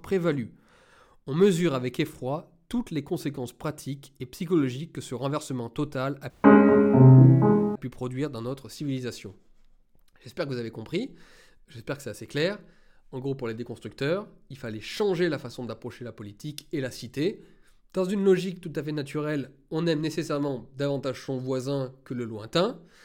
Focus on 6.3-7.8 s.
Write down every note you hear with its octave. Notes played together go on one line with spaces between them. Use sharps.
G#3 C#4
G#3
C3
E3
G#3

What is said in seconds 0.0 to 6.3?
prévalu. On mesure avec effroi toutes les conséquences pratiques et psychologiques que ce renversement total a